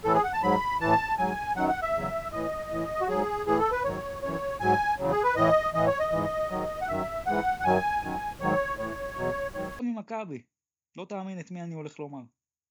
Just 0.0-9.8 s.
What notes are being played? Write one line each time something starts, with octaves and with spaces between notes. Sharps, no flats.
A2 E3 A4
G#4
F#5
A5
G#2 F#3 B5
A2 E3 A5
G#2 F#3 G#5
F#2 D#3 F#3 F#5
F#5
E5
E2 C#3 F#3
A2 E3 D#5
A2 E3
F#4
G#2 F#3 G#4
A2 E3 G#4
A4
B4
G#2 D#3 F#3 C#5
F#2 E3 C#5
G#2 F#3 G#5
E2 C#3 F#3
G#4
B4
A2 E3 D#5
A2 E3 D#5
C#5
D#5
G#2 E3
G#2 D#3 F#3
F#5
F#2 D#3 F#3 E5
G#2 E3 F#5
F#5
F#2 D#3 F#3 G#5
F#2 D#3 F#3
G#2 D#3 F#3 C#5
A2 E3 C#5
E2 B2 F#3
G#2 D#3 F#3 C#5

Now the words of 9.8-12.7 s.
ממכבי. לא תאמין את מי אני הולך לומר.